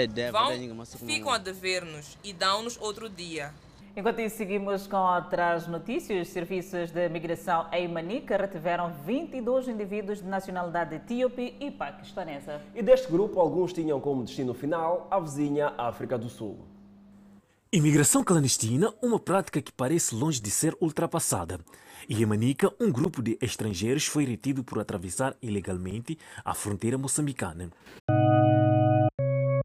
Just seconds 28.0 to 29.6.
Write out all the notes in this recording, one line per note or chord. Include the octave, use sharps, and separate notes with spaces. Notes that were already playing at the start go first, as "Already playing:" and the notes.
A2 C3 D#4 D#5 F#5
C3 C#5